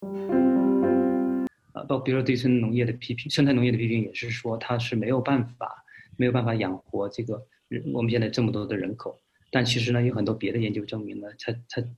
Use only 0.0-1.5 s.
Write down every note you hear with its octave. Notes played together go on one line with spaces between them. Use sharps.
G3
C4 F4
G3
C4 F4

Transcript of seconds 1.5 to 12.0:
啊，包比如说对生态农业的批评，生态农业的批评也是说它是没有办法没有办法养活这个人我们现在这么多的人口，但其实呢，有很多别的研究证明呢，它它